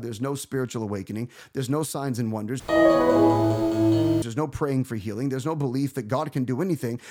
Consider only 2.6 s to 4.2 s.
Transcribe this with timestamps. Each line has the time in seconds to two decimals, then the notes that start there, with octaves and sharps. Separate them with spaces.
2.69 E3 D#5
2.85 B3 C#5
3.00 B4
3.10 A2
3.15 G#4
3.30 A2
3.51 A2
3.72 A2
3.92 D#3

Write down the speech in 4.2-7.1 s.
There's no praying for healing. There's no belief that God can do anything.